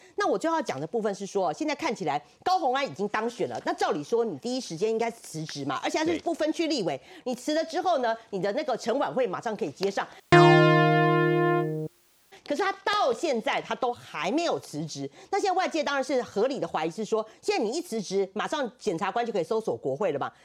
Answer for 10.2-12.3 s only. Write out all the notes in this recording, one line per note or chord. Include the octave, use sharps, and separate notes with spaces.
D#3 F4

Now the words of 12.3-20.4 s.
可是他到现在他都还没有辞职，那现在外界当然是合理的怀疑是说，现在你一辞职，马上检察官就可以搜索国会了嘛？